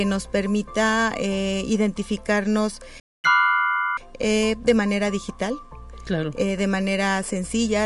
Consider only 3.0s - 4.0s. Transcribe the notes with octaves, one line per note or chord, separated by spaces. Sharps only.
B5 D6 F6 F#6 C7 F#7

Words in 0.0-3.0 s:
nos permita identificarnos